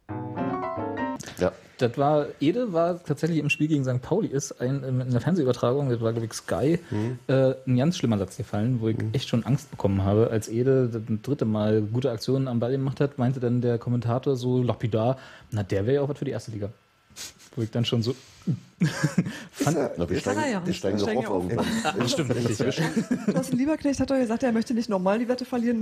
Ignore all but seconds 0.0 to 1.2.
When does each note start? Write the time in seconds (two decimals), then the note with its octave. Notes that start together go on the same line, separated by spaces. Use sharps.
0.09 G#2 B2
0.35 A#2 C#3 F3 G3 C4 C#4
0.50 F#4 C#6
0.62 E5 F#5 B5 C6
0.76 G#2 A#3 C#4 A4
0.97 C4 D5 A#5 A#6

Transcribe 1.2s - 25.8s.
Ja. Das war, Ede war tatsächlich im Spiel gegen St. Pauli ist ein, in der Fernsehübertragung, das war glaube ich Sky, Mhm. äh, ein ganz schlimmer Satz gefallen, wo ich echt schon Angst bekommen habe. Als Ede das dritte Mal gute Aktionen am Ball gemacht hat, meinte dann der Kommentator so lapidar, na der wäre ja auch was für die erste Liga. Wo ich dann schon so fand, Na, wir Ist er steigen, ja. wir steigen Wir doch steigen auf auf. irgendwann. das stimmt richtig. Ja. Thorsten Lieberknecht hat doch gesagt, er möchte nicht nochmal die Wette verlieren.